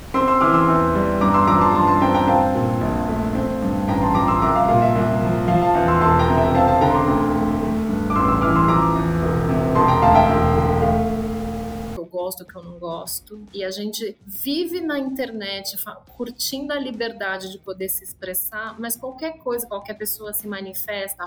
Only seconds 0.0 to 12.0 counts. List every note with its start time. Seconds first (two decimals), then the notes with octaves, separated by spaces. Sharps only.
0.14 C4 C6 E6
0.27 C6 E6
0.41 E3 D6 F6
0.54 C6 E6
0.68 E2
0.95 G3
1.21 G2 A#5 D6
1.34 C6 E6
1.47 F3 A#5 D6
1.61 A5 C6
1.75 G2 A5 C6
1.87 A5 C6
2.01 C4 G5 A#5
2.14 G5 A#5
2.28 C4 F5 A5
2.55 A#2
2.81 A#1
3.09 A3
3.35 C4
3.62 G2
3.88 A1 G5 A#5
4.02 A5 C6
4.15 F3 A#5 D6
4.28 C6 E6
4.42 C2 A#5 D6
4.55 F5
4.68 A#2 F5
4.82 E5
4.95 C2
5.22 F3
5.48 F3 F5
5.62 F5 A5
5.75 E2
5.88 C6 E6
6.01 E1 A5 C6
6.19 G5 A#5
6.28 C3
6.37 E5 G5
6.54 C4 F5 A5
6.68 F5 A5
6.81 D3 G5 A#5
6.90 C6
6.95 A#5 D6
7.08 D2
7.35 A3
7.62 A3
7.88 G2
8.10 D6
8.16 A1 C6 E6
8.28 C6 E6
8.41 E3 D6 F6
8.56 C6 E6
8.68 F3 A#5 D6
8.95 E2
9.22 E1
9.48 C3
9.75 E1 A5 C6
9.88 G5 A#5
10.02 D2 F5 A5
10.15 E5 G5
10.29 E1
10.56 D3
10.82 A3 F5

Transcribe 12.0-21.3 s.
eu gosto, o que eu não gosto. E a gente vive na internet curtindo a liberdade de poder se expressar, mas qualquer coisa, qualquer pessoa se manifesta, a